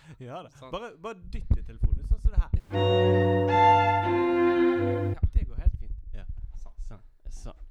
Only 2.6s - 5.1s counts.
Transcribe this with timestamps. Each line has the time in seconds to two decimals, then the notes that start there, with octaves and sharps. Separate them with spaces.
2.70 G2 F#3 A#5
3.48 F5 A5
4.03 C4 F4
4.74 G2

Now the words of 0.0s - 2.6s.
ja da. Sånn. Bare, bare dytt i telefonen, sånn som det her.